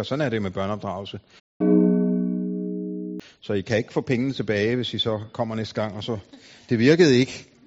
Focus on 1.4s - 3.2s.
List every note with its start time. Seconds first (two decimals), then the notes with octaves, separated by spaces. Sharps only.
1.60 F#3 B3 D#4 G#4 D#5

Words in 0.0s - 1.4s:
Sådan er det med børneopdragelse.